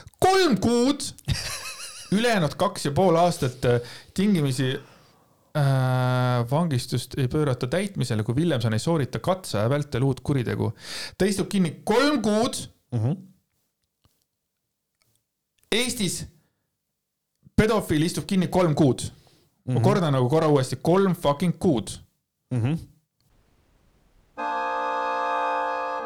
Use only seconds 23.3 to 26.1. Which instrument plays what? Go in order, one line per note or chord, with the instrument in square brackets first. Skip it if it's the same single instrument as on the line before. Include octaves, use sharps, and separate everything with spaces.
[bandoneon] A#3 D4 C5 G#5 D#6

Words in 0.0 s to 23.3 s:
kolm kuud ülejäänud kaks ja pool aastat äh, tingimisi äh, vangistust ei pöörata täitmisele, kui Williamson ei soorita katseaja vältel uut kuritegu. ta istub kinni kolm kuud mm. -hmm. Eestis pedofiil istub kinni kolm kuud. ma mhm. kordan nagu korra uuesti, kolm fucking kuud mm. -hmm.